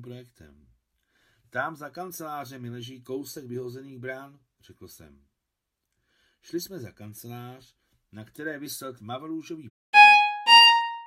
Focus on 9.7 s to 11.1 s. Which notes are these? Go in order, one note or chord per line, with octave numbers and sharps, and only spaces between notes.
G#5
A#5